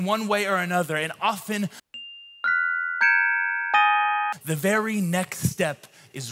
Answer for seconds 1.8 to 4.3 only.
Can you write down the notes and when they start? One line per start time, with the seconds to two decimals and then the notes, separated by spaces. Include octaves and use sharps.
1.94 F7
2.44 F6 F#6 B6
3.01 A#5 G6 G#6 C#7 D7 E7
3.74 G#5 D#6 A6 A#6 D#7 G7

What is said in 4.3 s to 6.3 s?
the very next step is